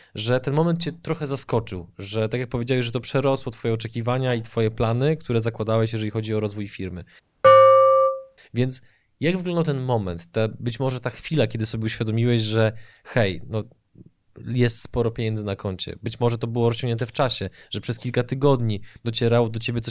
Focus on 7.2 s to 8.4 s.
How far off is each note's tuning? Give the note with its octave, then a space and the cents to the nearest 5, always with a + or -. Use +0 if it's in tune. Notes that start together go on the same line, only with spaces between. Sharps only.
C5 +30 D6 +0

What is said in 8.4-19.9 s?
Więc jak wyglądał ten moment, ta, być może ta chwila, kiedy sobie uświadomiłeś, że hej, no jest sporo pieniędzy na koncie. Być może to było rozciągnięte w czasie, że przez kilka tygodni docierało do ciebie, co